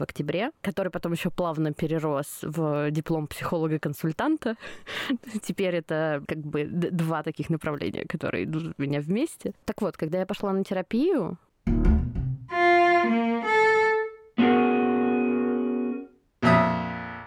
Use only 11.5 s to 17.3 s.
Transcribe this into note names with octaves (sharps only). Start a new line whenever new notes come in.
D#1
D2
B2
C3
F4
A#3
A4
B3 C#4 F#4 G#4 A#4
A#1 F2 E5 D#6